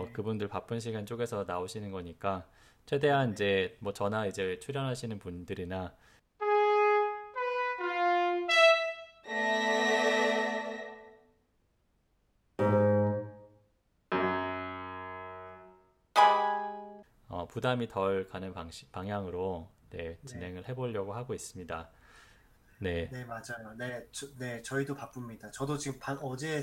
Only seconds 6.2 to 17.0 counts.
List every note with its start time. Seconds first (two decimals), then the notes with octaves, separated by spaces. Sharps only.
6.41 G#4
7.34 B4
7.80 F4
8.49 E5
9.27 A3 B3 D5 E5 A#6 B6
12.59 G#2
14.12 F#2
16.16 G#3 G4 G#5 B5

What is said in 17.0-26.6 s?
어, 부담이 덜 가는 방식 방향으로 네, 네. 진행을 해보려고 하고 있습니다. 네. 네, 맞아요. 네, 저, 네, 저희도 바쁩니다. 저도 지금 바, 어제